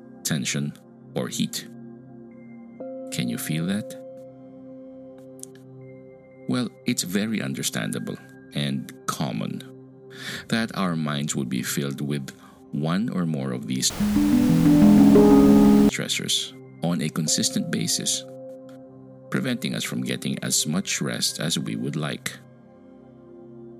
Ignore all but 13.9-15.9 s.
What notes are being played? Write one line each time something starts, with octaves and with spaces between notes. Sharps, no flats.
G#3
D4
B3
E3
D4
G#3
C#4
G#4
C#4
G#3
G#3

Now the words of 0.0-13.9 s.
tension, or heat. Can you feel that? Well, it's very understandable and common that our minds would be filled with one or more of these